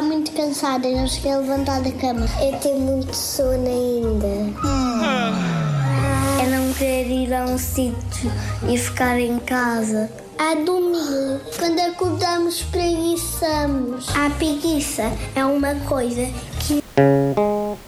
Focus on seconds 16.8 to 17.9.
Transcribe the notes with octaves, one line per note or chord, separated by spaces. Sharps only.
C#3
G#3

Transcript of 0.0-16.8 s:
muito cansada e não se quer levantar da cama. Eu tenho muito sono ainda. Eu não quero ir a um sítio e ficar em casa. A dormir. Acordamos, preguiçamos. A preguiça é uma coisa que